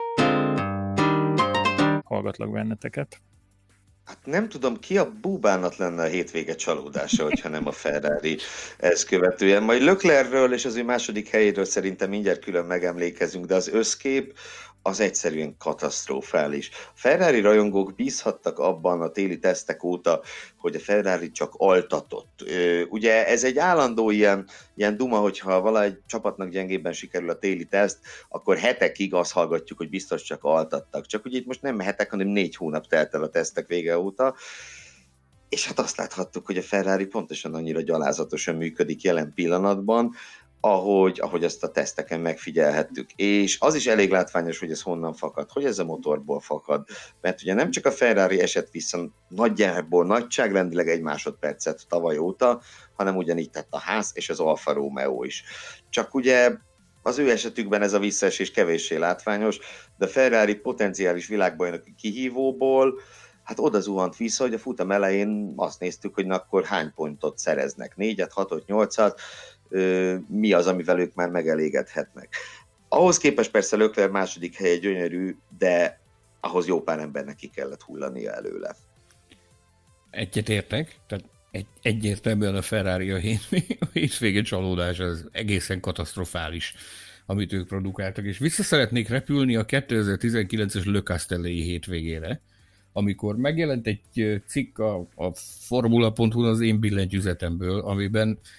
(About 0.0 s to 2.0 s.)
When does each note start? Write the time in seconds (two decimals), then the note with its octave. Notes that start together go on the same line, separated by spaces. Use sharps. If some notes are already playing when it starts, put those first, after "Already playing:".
Already playing: A#4
0.18 D3 G#3 C4 F4
0.58 G2
0.98 D#3 G3 D4
1.38 G2 C5 C6
1.55 A#5
1.65 C5 C6
1.78 D#3 G3 D4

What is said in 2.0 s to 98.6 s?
Hallgatlak benneteket. Hát nem tudom, ki a búbánat lenne a hétvége csalódása, hogyha nem a Ferrari ezt követően. Majd Löklerről és az ő második helyéről szerintem mindjárt külön megemlékezünk, de az összkép az egyszerűen katasztrofális. A Ferrari rajongók bízhattak abban a téli tesztek óta, hogy a Ferrari csak altatott. Ugye ez egy állandó ilyen, ilyen duma, hogyha valahogy csapatnak gyengében sikerül a téli teszt, akkor hetekig azt hallgatjuk, hogy biztos csak altattak. Csak ugye itt most nem hetek, hanem négy hónap telt el a tesztek vége óta, és hát azt láthattuk, hogy a Ferrari pontosan annyira gyalázatosan működik jelen pillanatban, ahogy, ahogy ezt a teszteken megfigyelhettük. És az is elég látványos, hogy ez honnan fakad, hogy ez a motorból fakad. Mert ugye nem csak a Ferrari esett vissza nagyjából nagyságrendileg egy másodpercet tavaly óta, hanem ugyanígy tett a ház és az Alfa Romeo is. Csak ugye az ő esetükben ez a visszaesés kevéssé látványos, de Ferrari potenciális világbajnoki kihívóból hát oda zuhant vissza, hogy a futam elején azt néztük, hogy na akkor hány pontot szereznek, négyet, hatot, nyolcat, mi az, amivel ők már megelégedhetnek. Ahhoz képest persze Lökler második helye gyönyörű, de ahhoz jó pár embernek ki kellett hullania előle. Egyet értek, tehát egy, egyértelműen a Ferrari a, hét, a hétvége csalódás, az egészen katasztrofális, amit ők produkáltak, és vissza szeretnék repülni a 2019-es Le Castelli hétvégére, amikor megjelent egy cikk a, a formula.hu az én billentyűzetemből, amiben